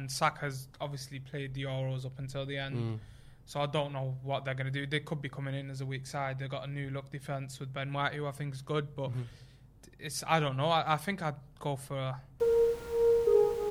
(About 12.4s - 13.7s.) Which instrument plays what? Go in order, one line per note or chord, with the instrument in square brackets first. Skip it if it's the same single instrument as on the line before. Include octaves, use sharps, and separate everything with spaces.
[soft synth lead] A#4
G#4